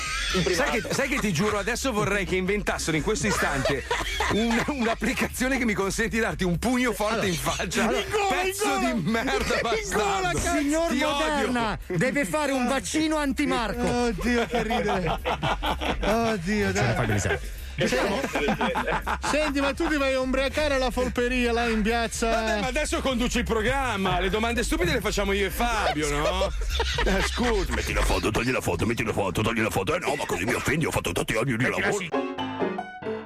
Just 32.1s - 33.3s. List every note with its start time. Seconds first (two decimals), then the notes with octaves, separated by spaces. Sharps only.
32.12 C4 C#4 F#4 G#4 C5 C#5
32.38 G#1 C4 A5 F#7
32.60 F#3 G#3 D#4 G#4 A#4 D5
32.78 F#5
33.02 G1 A3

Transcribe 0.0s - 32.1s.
in privato. Sai che, sai che ti giuro, adesso vorrei che inventassero in questo istante un- un'applicazione che mi consenti di darti un pugno forte in faccia. Pezzo di merda, bastardo. Signor Ti odio. Moderna deve fare un vaccino antimarco. Oddio, che ridere. Oddio, dai. Senti, ma tu ti vai a ubriacare alla folperia là in piazza. Vabbè, ma adesso conduci il programma. Le domande stupide le facciamo io e Fabio, no? Eh, scusa. Metti la foto, togli la foto, metti la foto, togli la foto. Eh no, ma così mi offendi, ho fatto tanti anni di lavoro.